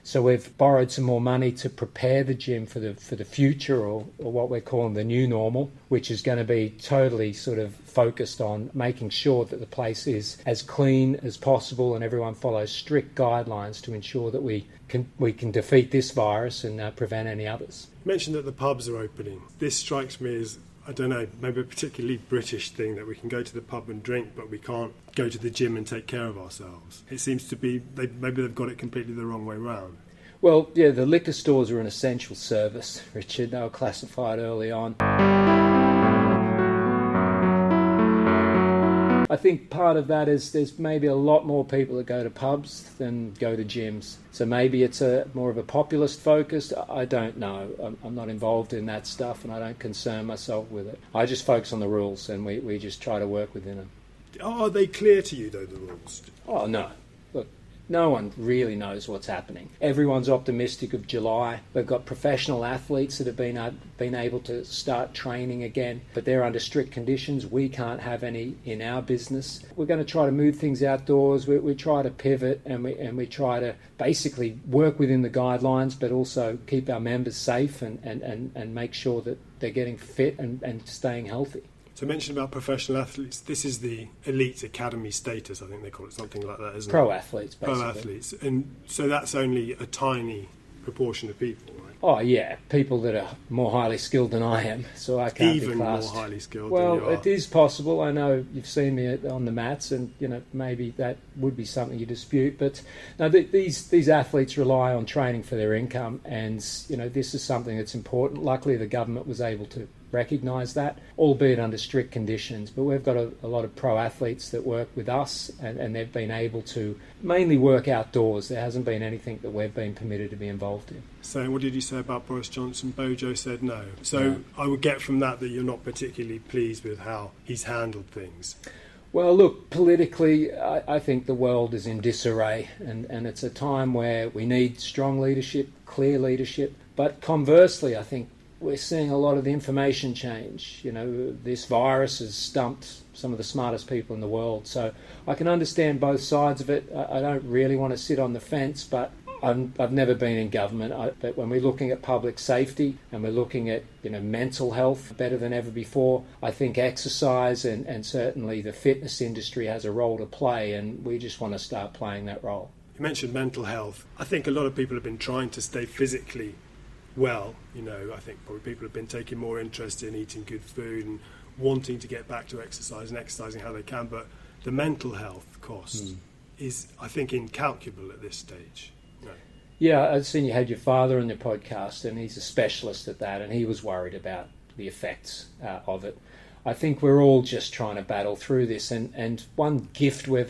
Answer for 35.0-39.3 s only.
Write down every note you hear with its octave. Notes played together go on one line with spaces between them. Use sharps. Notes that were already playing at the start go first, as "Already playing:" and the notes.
Already playing: G1
G3
E4
C4
A2
F#3
F#4
B3
F#2
F#3
E4
A3
F#2
F#3
E4
B3